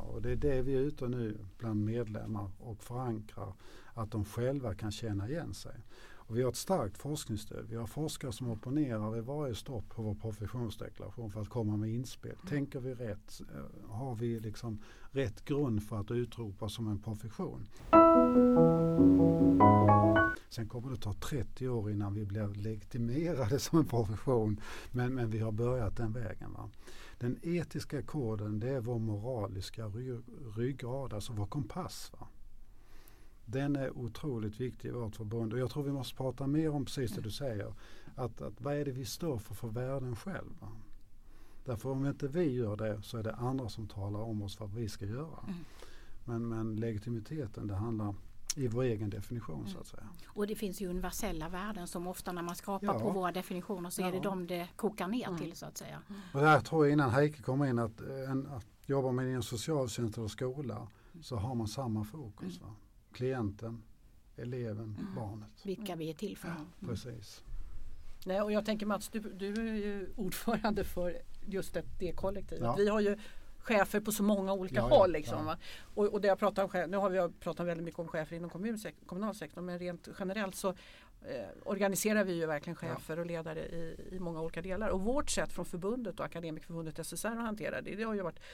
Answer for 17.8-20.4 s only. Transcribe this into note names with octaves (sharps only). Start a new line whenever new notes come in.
E4 B5 E6
B3
B3
E3
E3
F#2
E3
F#2
G#2 F#5 B5
G#2
G#5 C#6
E4
C#6 F#6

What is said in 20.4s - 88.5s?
Sen kommer det ta 30 år innan vi blir legitimerade som en profession. Men, men vi har börjat den vägen. Va? Den etiska koden det är vår moraliska ry- ryggrad, alltså vår kompass. Va? Den är otroligt viktig i vårt förbund och jag tror vi måste prata mer om precis det du säger. Att, att vad är det vi står för för värden själva? Därför om inte vi gör det så är det andra som talar om oss vad vi ska göra. Mm. Men, men legitimiteten det handlar i vår egen definition så att säga. Och det finns ju universella värden som ofta när man skrapar Ja. på våra definitioner så är det Ja. de det kokar ner till så att säga. Och där tror jag innan Heike kommer in att, eh, en, att jobba med en socialtjänst eller skola så har man samma fokus. Va? Klienten, eleven, barnet. Vilka vi är till för. Precis. Nej, och jag tänker Mats, du, du är ju ordförande för just det, det kollektivet. Ja. Vi har ju chefer på så många olika Ja, ja, håll. Liksom, ja. va? Och, och det jag pratar om, nu har vi pratat väldigt mycket om chefer inom kommunsek- kommunalsektorn men rent generellt så eh, organiserar vi ju verkligen chefer och ledare i, i många olika delar. Och vårt sätt från förbundet och Akademikerförbundet SSR att hantera det, det har ju varit